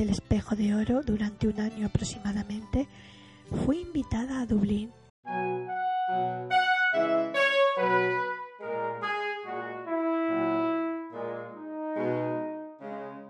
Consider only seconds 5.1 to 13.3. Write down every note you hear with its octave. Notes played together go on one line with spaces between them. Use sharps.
B2 F#3 G#5
F#5
B2 F#3
F#5
C#3 E3 G#3 E5
C#5
B2 F#3 B4
A#2 G#3 A#4
G#4
A#2 G#3 F#4
E4
A#2 F#3
A#2 G#3
D#4
B2 G#3
C#3 G#3